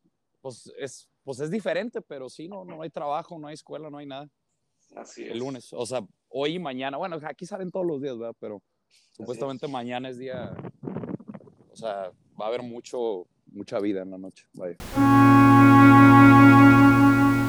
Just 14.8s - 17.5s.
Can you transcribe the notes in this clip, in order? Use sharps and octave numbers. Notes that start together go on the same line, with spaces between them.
A#2 C#4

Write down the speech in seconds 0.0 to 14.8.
Pues es, pues es diferente, pero sí, no, no hay trabajo, no hay escuela, no hay nada. Así es. El lunes, o sea, hoy y mañana, bueno, aquí salen todos los días, ¿verdad? Pero supuestamente mañana es día, o sea, va a haber mucho, mucha vida en la noche. Vaya.